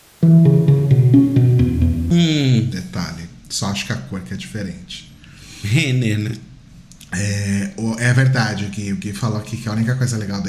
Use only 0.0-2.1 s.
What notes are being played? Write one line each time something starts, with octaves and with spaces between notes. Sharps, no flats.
E3
C#3
C#3
B2
C#4
B2
E2
E2